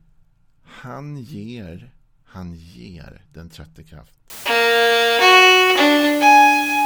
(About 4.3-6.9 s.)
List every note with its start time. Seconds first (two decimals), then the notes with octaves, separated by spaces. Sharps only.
4.45 A#3
5.21 F#4
5.77 D4
6.20 G#5